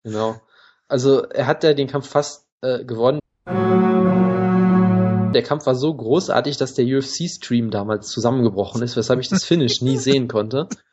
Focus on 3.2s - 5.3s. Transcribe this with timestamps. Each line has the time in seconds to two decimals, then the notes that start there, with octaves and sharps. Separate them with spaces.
3.48 A2 F#3
4.06 A#2 F#3
4.63 A2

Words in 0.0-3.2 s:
Genau. Also er hat ja den Kampf fast äh, gewonnen.